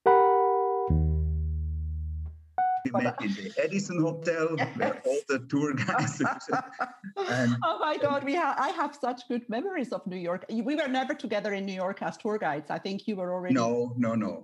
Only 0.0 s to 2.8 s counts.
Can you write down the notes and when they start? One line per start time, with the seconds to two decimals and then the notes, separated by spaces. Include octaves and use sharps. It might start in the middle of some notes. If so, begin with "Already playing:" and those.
0.06 G4 A#4 F#5 B5
0.90 D#2
2.58 F#5